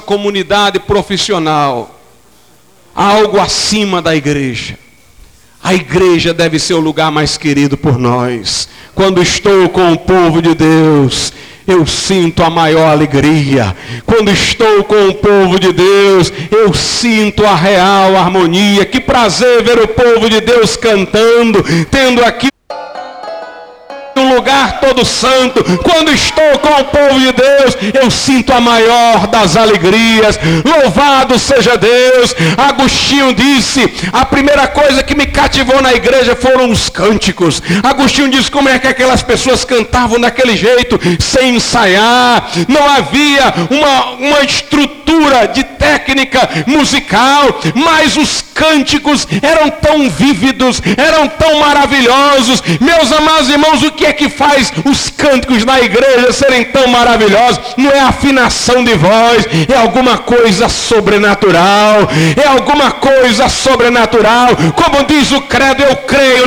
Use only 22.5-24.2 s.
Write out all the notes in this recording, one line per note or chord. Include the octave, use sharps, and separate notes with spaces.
F3 D4 G#4 F5
C4 F#5
G#4 E5
B4
C#4 C#5